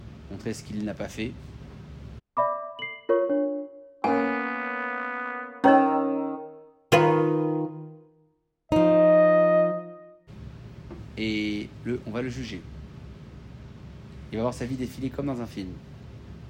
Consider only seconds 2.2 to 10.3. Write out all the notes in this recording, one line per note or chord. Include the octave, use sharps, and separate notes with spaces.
D5 E5 B5 D6
C7 F#7
F4 A#4 C#5 C#6
D4 C#5
A#3 B3 C#4 G#5
D#3 C#4 C#5 D#5 A#5 E6
D#3 F4 B4
F3 D#4 D#5